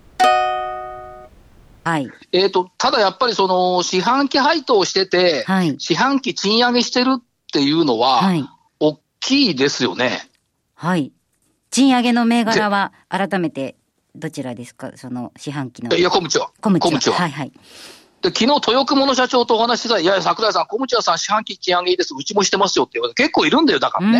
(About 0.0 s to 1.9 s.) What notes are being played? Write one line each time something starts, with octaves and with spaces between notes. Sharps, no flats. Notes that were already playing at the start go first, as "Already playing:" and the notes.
F#4 D#5